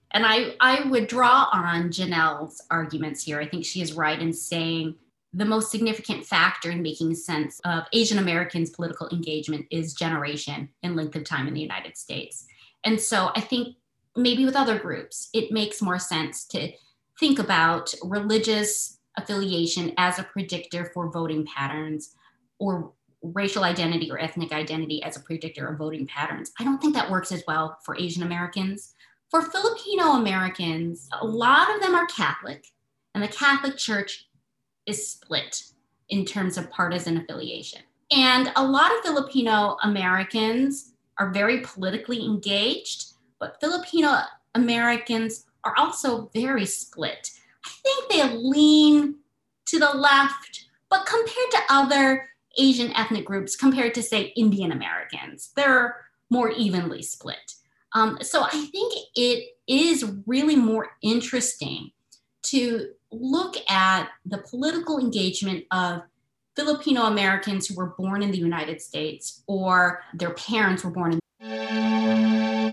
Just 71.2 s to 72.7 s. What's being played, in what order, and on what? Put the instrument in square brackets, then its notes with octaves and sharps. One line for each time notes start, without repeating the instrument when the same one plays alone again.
[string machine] A3 C#5 G5 A5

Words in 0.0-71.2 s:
And I, I would draw on Janelle's arguments here. I think she is right in saying the most significant factor in making sense of Asian Americans' political engagement is generation and length of time in the United States. And so I think maybe with other groups, it makes more sense to think about religious affiliation as a predictor for voting patterns or racial identity or ethnic identity as a predictor of voting patterns. I don't think that works as well for Asian Americans. For Filipino Americans, a lot of them are Catholic, and the Catholic Church is split in terms of partisan affiliation. And a lot of Filipino Americans are very politically engaged, but Filipino Americans are also very split. I think they lean to the left, but compared to other Asian ethnic groups, compared to, say, Indian Americans, they're more evenly split. Um, so I think it is really more interesting to look at the political engagement of Filipino Americans who were born in the United States or their parents were born in